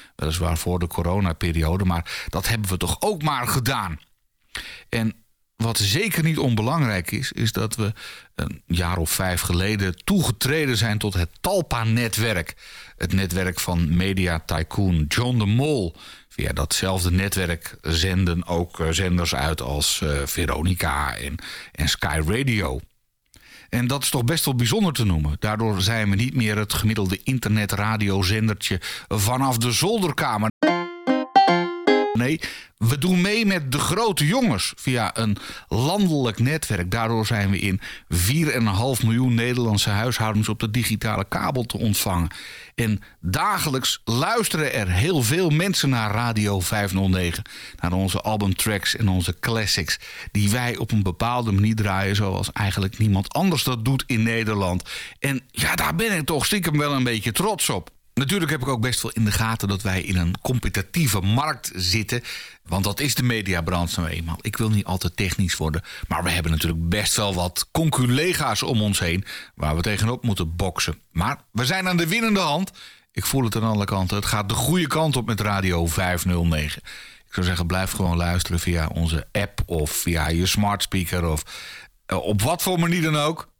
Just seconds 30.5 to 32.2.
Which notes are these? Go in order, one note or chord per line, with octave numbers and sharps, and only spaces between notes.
D#4
F3 F4
C4 D#4
G4
F3 F4
C4 D#4 G#4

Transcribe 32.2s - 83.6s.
Nee, we doen mee met de grote jongens via een landelijk netwerk. Daardoor zijn we in 4,5 miljoen Nederlandse huishoudens op de digitale kabel te ontvangen. En dagelijks luisteren er heel veel mensen naar Radio 509. Naar onze albumtracks en onze classics. Die wij op een bepaalde manier draaien zoals eigenlijk niemand anders dat doet in Nederland. En ja, daar ben ik toch stiekem wel een beetje trots op. Natuurlijk heb ik ook best wel in de gaten dat wij in een competitieve markt zitten. Want dat is de mediabranche nou eenmaal. Ik wil niet altijd technisch worden. Maar we hebben natuurlijk best wel wat conculega's om ons heen. Waar we tegenop moeten boksen. Maar we zijn aan de winnende hand. Ik voel het aan alle kanten. Het gaat de goede kant op met Radio 509. Ik zou zeggen, blijf gewoon luisteren via onze app of via je smart speaker of eh, op wat voor manier dan ook.